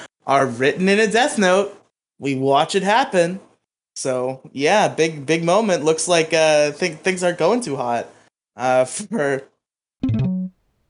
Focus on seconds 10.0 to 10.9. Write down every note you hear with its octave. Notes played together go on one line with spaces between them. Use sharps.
C4
A2
A3
C3
F#3